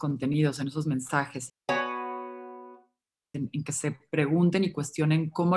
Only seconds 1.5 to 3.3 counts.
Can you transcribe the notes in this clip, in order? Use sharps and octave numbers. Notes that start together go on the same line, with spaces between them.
B3 F#4 C#5 G#5